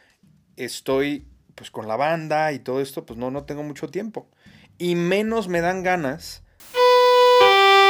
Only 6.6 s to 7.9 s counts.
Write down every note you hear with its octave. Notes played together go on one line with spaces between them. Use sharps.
B4
G4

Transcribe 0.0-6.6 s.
estoy pues con la banda y todo esto, pues no, no tengo mucho tiempo. Y menos me dan ganas